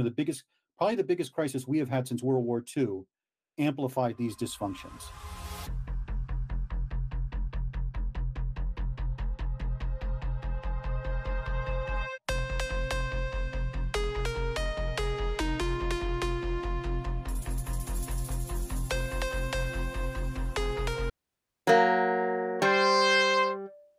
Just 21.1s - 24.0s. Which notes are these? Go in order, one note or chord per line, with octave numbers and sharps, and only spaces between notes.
F#3 A#3
G3 C5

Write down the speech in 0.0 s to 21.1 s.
of the biggest, probably the biggest crisis we have had since World War II, amplified these dysfunctions.